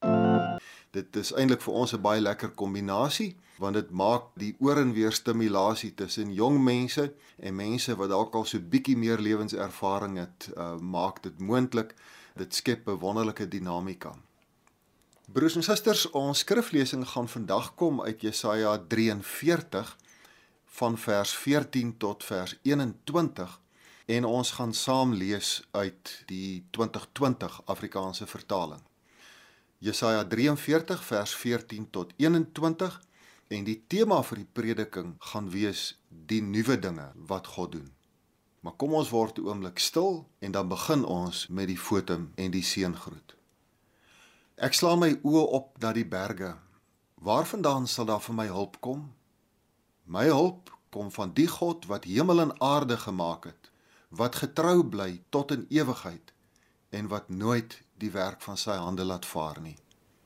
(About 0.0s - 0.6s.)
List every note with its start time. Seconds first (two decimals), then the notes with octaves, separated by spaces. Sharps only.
0.02 A2 F3 A3 C4 E5
0.14 F5
0.24 F#5
0.35 F5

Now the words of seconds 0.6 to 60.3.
Dit is eintlik vir ons 'n baie lekker kombinasie want dit maak die oor en weer stimulasie tussen jong mense en mense wat dalk al so bietjie meer lewenservaring het, uh, maak dit moontlik. Dit skep 'n wonderlike dinamika. Broers en susters, ons skriflesing gaan vandag kom uit Jesaja 43 van vers 14 tot vers 21 en ons gaan saam lees uit die 2020 Afrikaanse vertaling. Jesaja 43 vers 14 tot 21 en die tema vir die prediking gaan wees die nuwe dinge wat God doen. Maar kom ons word 'n oomblik stil en dan begin ons met die fotum en die seëngroet. Ek slaan my oë op na die berge. Waarvandaan sal daar vir my hulp kom? My hulp kom van die God wat hemel en aarde gemaak het, wat getrou bly tot in ewigheid en wat nooit die werk van sy hande laat vaar nie.